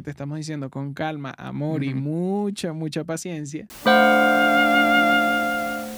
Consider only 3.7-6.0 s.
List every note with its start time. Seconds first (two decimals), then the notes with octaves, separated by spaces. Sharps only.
3.86 A3 D4 C5 F5 F#5